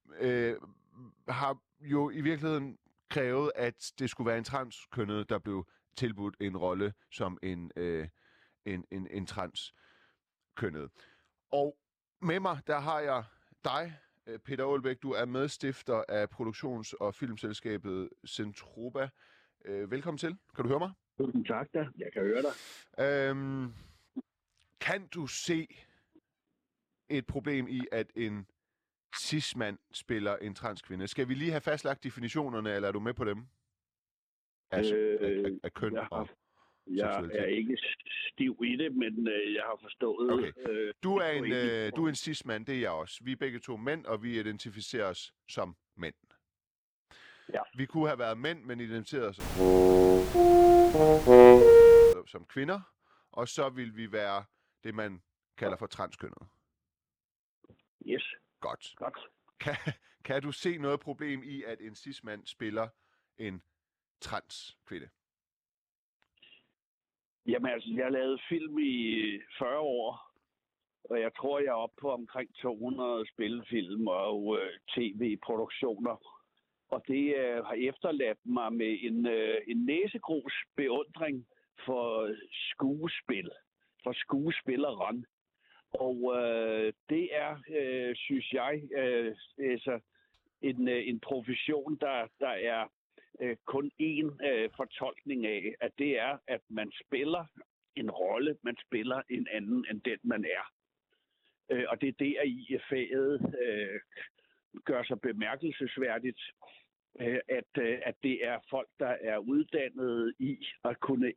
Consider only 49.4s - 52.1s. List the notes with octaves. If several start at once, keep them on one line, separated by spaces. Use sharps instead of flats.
F#2
F4
D#3
B2
A#4